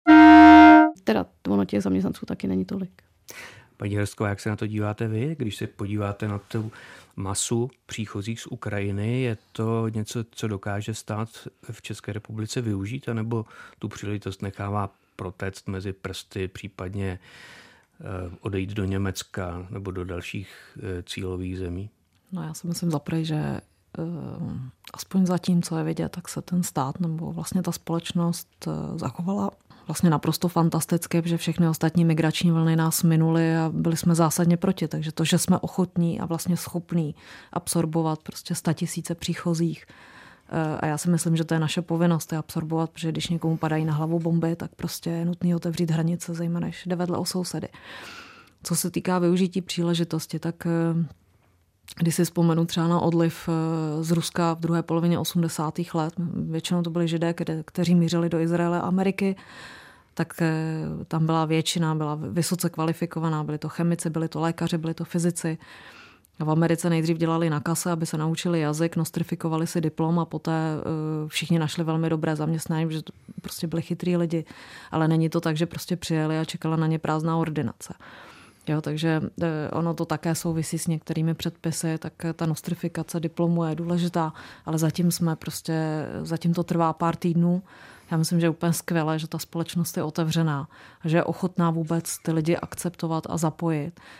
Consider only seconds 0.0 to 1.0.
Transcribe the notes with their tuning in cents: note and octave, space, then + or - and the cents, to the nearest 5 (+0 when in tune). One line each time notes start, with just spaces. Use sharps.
D#4 +0 F5 +0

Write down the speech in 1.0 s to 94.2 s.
Teda ono těch zaměstnanců taky není tolik. Paní Hrsko, jak se na to díváte vy, když se podíváte na tu masu příchozích z Ukrajiny? Je to něco, co dokáže stát v České republice využít, anebo tu příležitost nechává protéct mezi prsty, případně eh, odejít do Německa nebo do dalších eh, cílových zemí? No já si myslím zaprvé, že eh, aspoň zatím, co je vidět, tak se ten stát nebo vlastně ta společnost zachovala vlastně naprosto fantasticky, protože všechny ostatní migrační vlny nás minuly a byli jsme zásadně proti. Takže to, že jsme ochotní a vlastně schopní absorbovat prostě tisíce příchozích, a já si myslím, že to je naše povinnost je absorbovat, protože když někomu padají na hlavu bomby, tak prostě je nutné otevřít hranice, zejména než jde vedle o sousedy. Co se týká využití příležitosti, tak eh, když si vzpomenu třeba na odliv eh, z Ruska v druhé polovině 80. let, většinou to byli židé, kteří mířili do Izraele a Ameriky, tak eh, tam byla většina, byla vysoce kvalifikovaná, byli to chemici, byli to lékaři, byli to fyzici. V Americe nejdřív dělali na kase, aby se naučili jazyk, nostrifikovali si diplom a poté eh, všichni našli velmi dobré zaměstnání, to prostě byli chytrý lidi. Ale není to tak, že prostě přijeli a čekala na ně prázdná ordinace. Jo, takže eh, ono to také souvisí s některými předpisy, tak ta nostrifikace diplomu je důležitá, ale zatím jsme prostě, zatím to trvá pár týdnů. Já myslím, že je úplně skvělé, že ta společnost je otevřená, že je ochotná vůbec ty lidi akceptovat a zapojit.